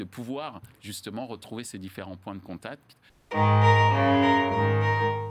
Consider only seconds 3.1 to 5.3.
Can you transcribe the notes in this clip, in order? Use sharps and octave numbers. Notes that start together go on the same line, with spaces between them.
G#2 D#3 A#4
A#4
F#2 C#3
A#4
G#2 D#3 A#4
A#4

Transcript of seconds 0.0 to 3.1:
pouvoir justement retrouver ces différents points de contact